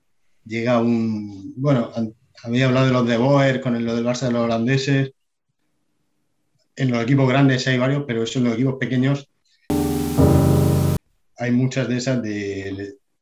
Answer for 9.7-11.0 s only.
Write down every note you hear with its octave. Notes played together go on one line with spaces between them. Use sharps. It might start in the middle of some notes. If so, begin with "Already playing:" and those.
Already playing: E2 D3 A3 D4 G4
F#1 F#2 C#3 E3 G3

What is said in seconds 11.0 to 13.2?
hay muchas de esas de